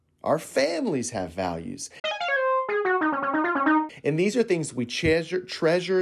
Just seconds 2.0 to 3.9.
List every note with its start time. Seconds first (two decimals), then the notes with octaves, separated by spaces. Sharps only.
2.04 D#5
2.11 G#5
2.20 F5
2.28 C#5
2.36 C5
2.68 G#4
2.85 F#4
3.01 D#4
3.12 C#4
3.22 C#4
3.33 D#4
3.44 F4
3.55 C#4
3.66 D#4